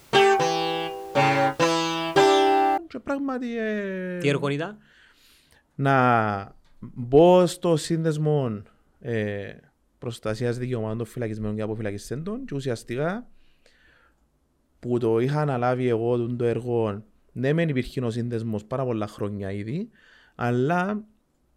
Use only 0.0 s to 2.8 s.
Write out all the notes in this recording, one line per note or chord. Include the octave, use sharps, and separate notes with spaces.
A3 G4
E3
A2 C#3
E3 E4
D4 E4 G4